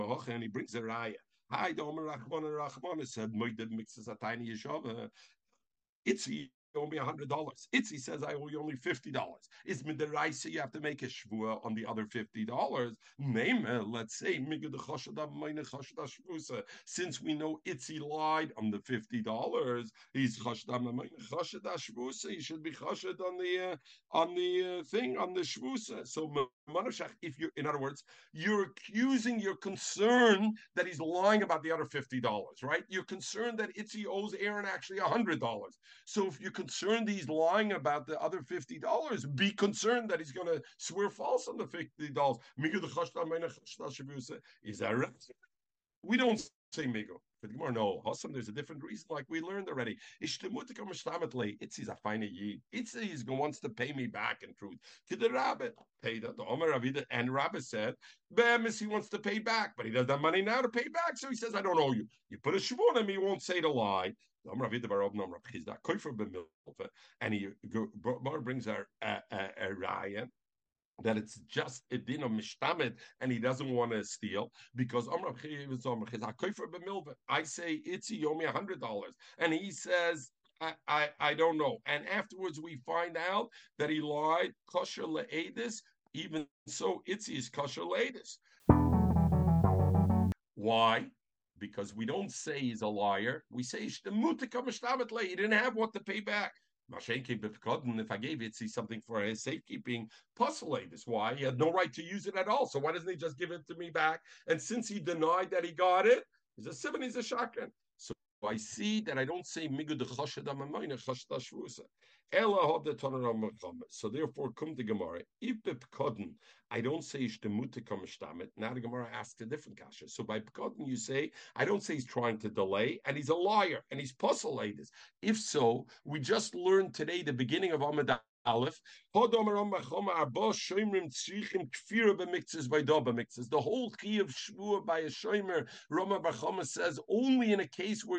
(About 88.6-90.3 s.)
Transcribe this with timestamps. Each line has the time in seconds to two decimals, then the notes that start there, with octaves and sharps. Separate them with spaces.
88.69 E2 B2 B3 D4
88.92 F#3 A3
89.10 A3
89.16 E3 G3
89.32 D3 F#3
89.47 E3
89.63 F#2 D3
89.79 D3 F#3
89.94 E3 G3
90.10 F#3 A3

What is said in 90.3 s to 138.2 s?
Why because we don't say he's a liar we say he didn't have what to pay back if I gave it, see something for his safekeeping, puzzle this why he had no right to use it at all. So why doesn't he just give it to me back? And since he denied that he got it, he's a seven, he's a shotgun. I see that I don't say migud shvusa. Ella had the toner So therefore, come to Gemara. If bepkodden, I don't say ishtemute come shtamet. Now the Gemara asks a different kasha. So by pkodden, you say I don't say he's trying to delay, and he's a liar, and he's puzzle If so, we just learned today the beginning of Amadah Aleph. The whole key of Shvua by a Shomer, Rama Bachama says only in a case where